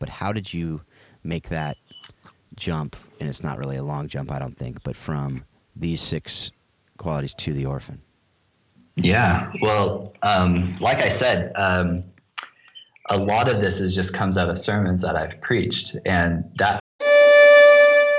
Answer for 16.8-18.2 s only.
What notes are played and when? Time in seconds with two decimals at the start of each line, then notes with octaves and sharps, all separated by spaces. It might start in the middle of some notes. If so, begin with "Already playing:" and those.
17.03 D5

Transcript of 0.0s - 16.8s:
But how did you make that jump? And it's not really a long jump, I don't think, but from these six qualities to the orphan. Yeah. Well, um, like I said, um, a lot of this is just comes out of sermons that I've preached, and that